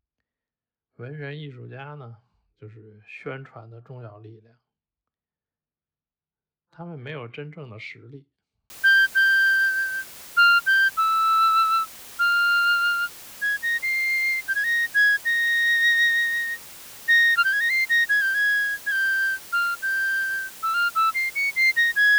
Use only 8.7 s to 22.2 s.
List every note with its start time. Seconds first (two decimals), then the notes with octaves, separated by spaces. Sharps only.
8.84 G6
9.15 G6
10.37 F6
10.66 G6
10.97 E6
12.19 F6
13.42 G#6
13.63 A#6
13.83 C7
14.48 G6
14.55 G#6
14.64 A#6
14.95 G#6
15.25 A#6
17.08 A#6
17.37 F6
17.45 G6
17.53 G#6
17.61 A#6
17.70 C7
17.90 A#6
18.09 G#6
18.22 G6
18.34 G#6
18.87 G#6
18.92 G6
19.53 F6
19.82 G6
20.63 E6
20.74 F6
20.95 E6
21.15 C7
21.35 C#7
21.56 C7
21.77 A#6
21.96 G#6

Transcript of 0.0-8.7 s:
文人艺术家呢，就是宣传的重要力量，他们没有真正的实力，